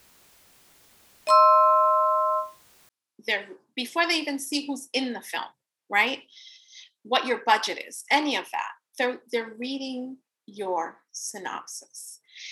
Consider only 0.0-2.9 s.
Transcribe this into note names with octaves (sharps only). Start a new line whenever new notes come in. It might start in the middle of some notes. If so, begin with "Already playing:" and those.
D#5 C6 E6